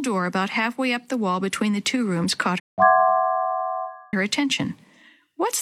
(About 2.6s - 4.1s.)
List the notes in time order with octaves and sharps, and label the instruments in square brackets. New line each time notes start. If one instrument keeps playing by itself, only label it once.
[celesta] E5 F#5 C6 D6 G#6